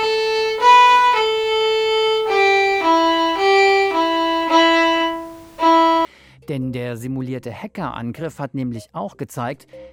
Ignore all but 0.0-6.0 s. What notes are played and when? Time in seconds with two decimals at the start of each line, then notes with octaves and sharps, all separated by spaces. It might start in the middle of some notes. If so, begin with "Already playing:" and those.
Already playing: A4
0.60 B4
1.16 A4
2.27 G4
2.83 E4
3.37 G4
3.93 E4
4.49 E4
5.59 E4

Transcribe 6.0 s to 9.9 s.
Denn der simulierte Hackerangriff hat nämlich auch gezeigt,